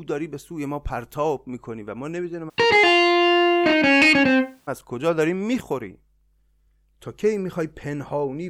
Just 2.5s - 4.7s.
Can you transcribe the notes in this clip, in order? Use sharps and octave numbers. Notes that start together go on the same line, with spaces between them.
A#4
G#4
F4
D#4
C#4
D#4
C#4
C4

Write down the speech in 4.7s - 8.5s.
از کجا داریم می‌خوریم. تا کی می‌خوای پنهانی